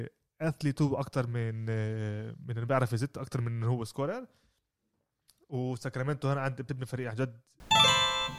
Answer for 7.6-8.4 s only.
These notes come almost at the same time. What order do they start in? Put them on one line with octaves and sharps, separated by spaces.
A5 E5 D6 C5 B5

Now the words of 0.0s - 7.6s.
athlete هو أكتر من من بيعرف يزت أكتر من هو scorer. وساكرامنتو هنا عند بتبني فريق عن جد